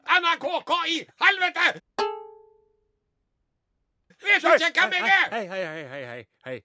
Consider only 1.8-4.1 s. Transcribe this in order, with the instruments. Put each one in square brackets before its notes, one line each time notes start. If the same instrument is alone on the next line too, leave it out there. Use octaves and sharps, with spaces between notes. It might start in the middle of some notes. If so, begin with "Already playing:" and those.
[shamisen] G#4 A4